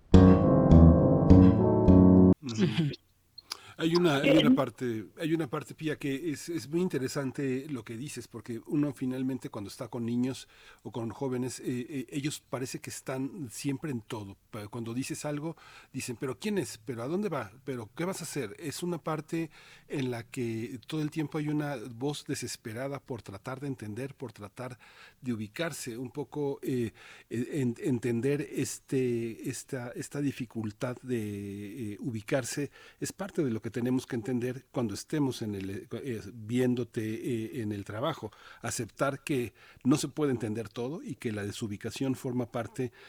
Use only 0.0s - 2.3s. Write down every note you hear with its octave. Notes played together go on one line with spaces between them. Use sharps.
G#1 F#2
F#2 C#3 E3 C4
G#1 E2
F#2 C#3 E3 C4
F#2 A2
F#3 A3 D#4
F#2 A2
F#3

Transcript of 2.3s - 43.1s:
Hay una, hay una parte, hay una parte, Pía, que es, es, muy interesante lo que dices, porque uno finalmente cuando está con niños o con jóvenes, eh, eh, ellos parece que están siempre en todo. Cuando dices algo, dicen, pero ¿quién es? ¿Pero a dónde va? ¿Pero qué vas a hacer? Es una parte en la que todo el tiempo hay una voz desesperada por tratar de entender, por tratar de ubicarse, un poco eh, entender este, esta, esta dificultad de ubicarse, es parte de lo que tenemos que entender cuando estemos en el, eh, viéndote eh, en el trabajo, aceptar que no se puede entender todo y que la desubicación forma parte